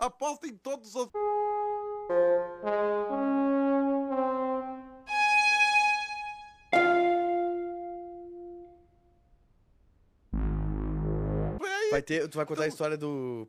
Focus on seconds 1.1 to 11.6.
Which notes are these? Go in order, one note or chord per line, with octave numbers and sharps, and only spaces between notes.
G#4
F3
G#3
C#4
C4
G#5
F4 F5
G#1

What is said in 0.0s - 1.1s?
Aposta em todos os.